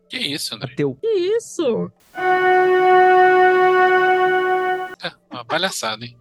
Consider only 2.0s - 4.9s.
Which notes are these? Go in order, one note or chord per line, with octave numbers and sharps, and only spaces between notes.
F#4 F#5